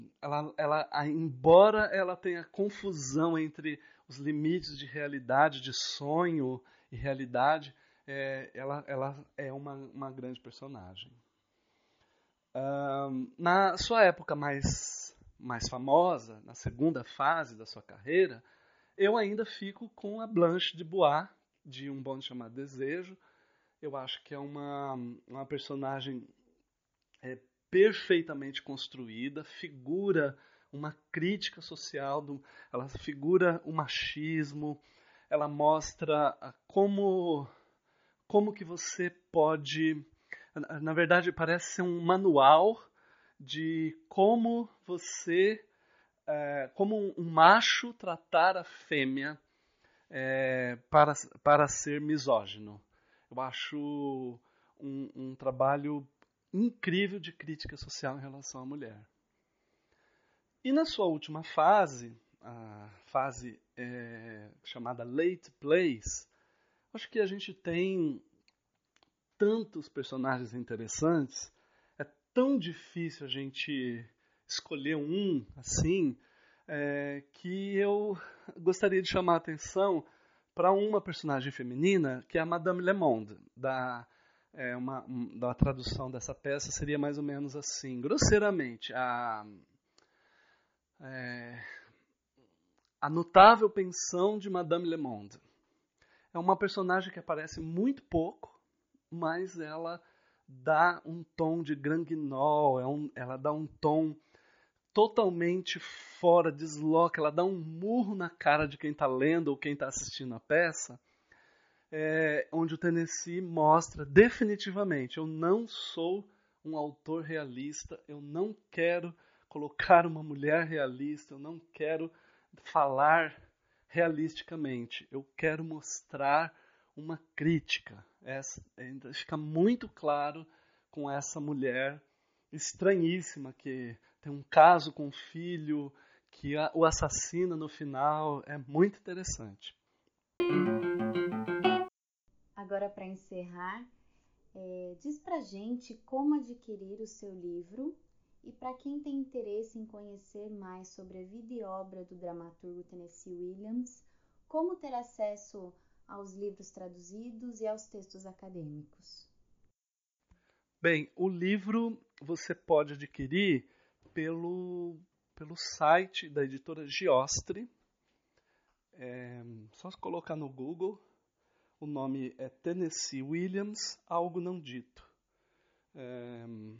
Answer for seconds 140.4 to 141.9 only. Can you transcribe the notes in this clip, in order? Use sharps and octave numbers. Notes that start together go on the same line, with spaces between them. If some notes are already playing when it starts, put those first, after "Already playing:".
Already playing: F4
D3 F#3
A2
F3
A2
F3
A2
F3
A2 F#4